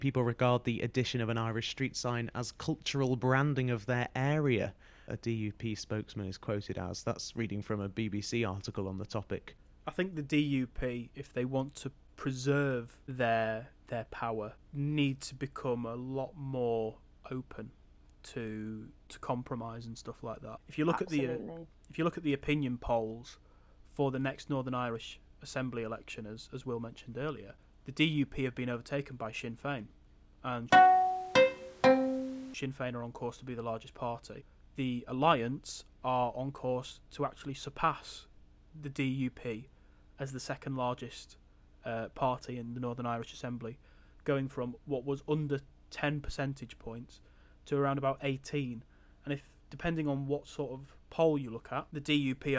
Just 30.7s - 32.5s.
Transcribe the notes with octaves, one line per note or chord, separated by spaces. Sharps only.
F#4
C5
C4